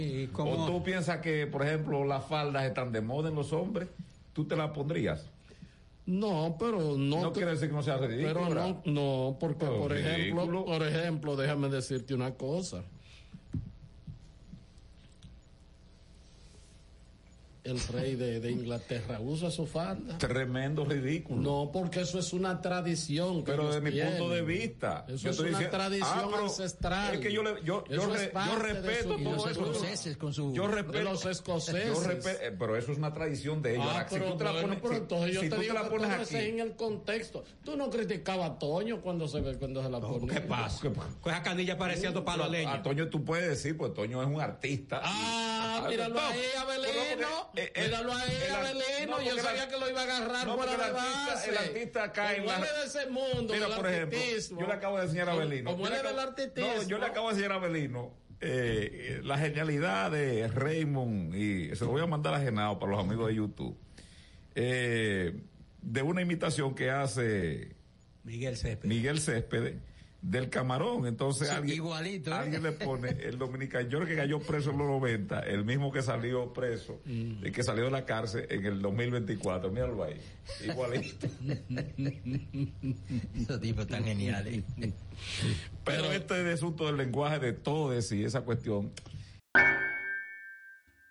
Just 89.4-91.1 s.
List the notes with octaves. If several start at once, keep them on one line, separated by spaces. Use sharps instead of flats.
G6 A6 C#7